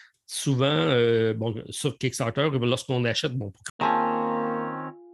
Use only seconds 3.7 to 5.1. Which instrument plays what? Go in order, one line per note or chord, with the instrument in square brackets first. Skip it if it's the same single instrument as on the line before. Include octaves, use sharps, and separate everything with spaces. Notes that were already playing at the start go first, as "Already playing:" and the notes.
[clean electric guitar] D#3 C4 C#4 [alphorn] A#3 [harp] F4 G#4 G#5 [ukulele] A5